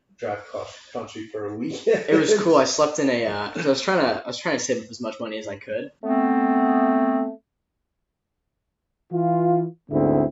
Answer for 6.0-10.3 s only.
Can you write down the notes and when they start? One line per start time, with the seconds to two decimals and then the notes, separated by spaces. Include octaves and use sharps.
6.03 A3 B3 C4
9.12 E3 F4
9.90 D2 G#2 D3 B3 C4 E4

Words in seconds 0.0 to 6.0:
drive cross country for a week. It was cool. I slept in a. Uh, I was trying to. I was trying to save up as much money as I could.